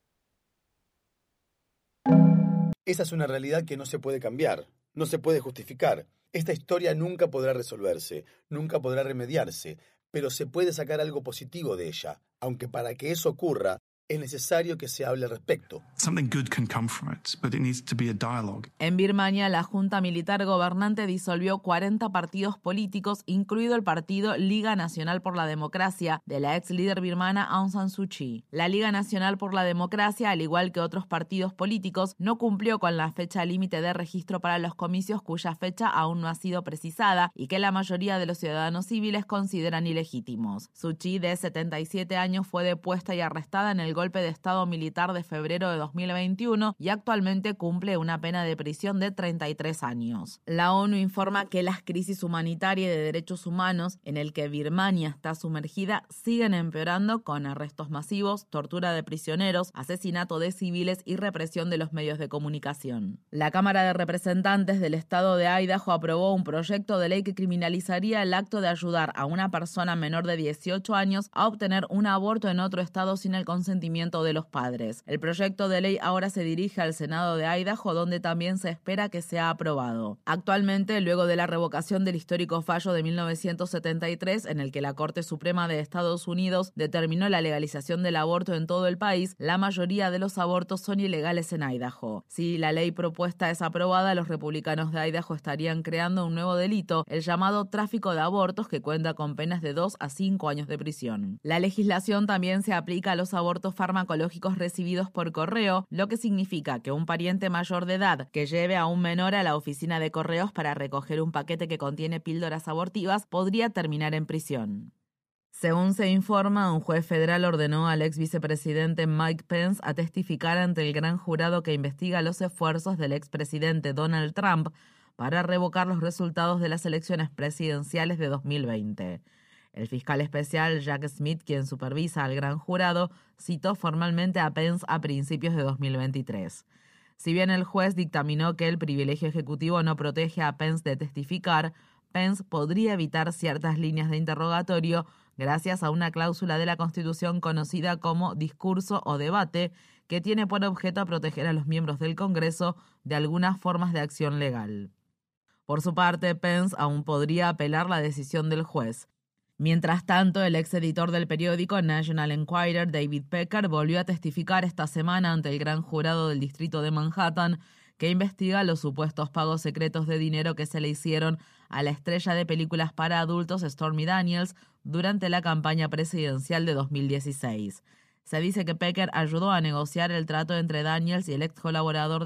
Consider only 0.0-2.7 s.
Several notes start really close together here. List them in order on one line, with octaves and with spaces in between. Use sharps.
C4 E3 G3